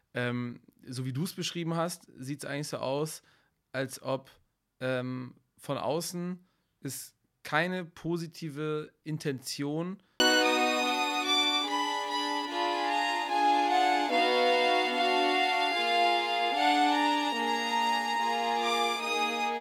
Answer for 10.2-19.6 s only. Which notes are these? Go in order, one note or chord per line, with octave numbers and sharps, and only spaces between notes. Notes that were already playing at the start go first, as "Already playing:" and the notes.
Already playing: B3 D#4 F#4 F#6
D#6
D4 F#4
D6
D4 G#4 B5
B5
D4 F4 G#4 B5
A#5
D4 F4 G#4 G#5
F#5
B3 D#4 F#4 F5
D4 F#4 F5
A#3 F4 G#4
D4 G#4 F#5
A#5
A#3 D4 G#4
A#3 F4 G#4
D6
A#3 D#4 G#4 D#6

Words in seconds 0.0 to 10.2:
ähm, so wie du es beschrieben hast, sieht es eigentlich so aus, als ob ähm, von außen es keine positive Intention